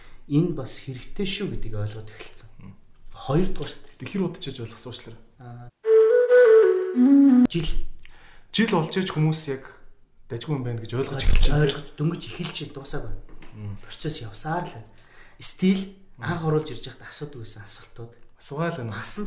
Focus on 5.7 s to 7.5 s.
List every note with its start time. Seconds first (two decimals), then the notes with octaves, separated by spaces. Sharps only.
5.86 A4
6.10 B4
6.28 B4
6.45 A4
6.63 F#4
6.95 B3
7.06 C#4
7.30 B3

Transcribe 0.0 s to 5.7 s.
энэ бас хэрэгтэй шүү гэдгийг ойлгоод эхэлсэн. Хоёрдугаар тэг хэр удажж ойлгосон уучлаарай. Аа